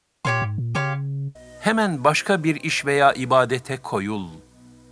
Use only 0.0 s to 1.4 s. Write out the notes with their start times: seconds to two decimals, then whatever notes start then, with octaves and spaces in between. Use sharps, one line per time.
0.25 A#2 G4 C#5 F5 C6
0.42 G#2
0.58 A#2
0.75 C#3 G4 C#5 F5 C6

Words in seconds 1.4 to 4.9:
hemen başka bir iş veya ibadete koyul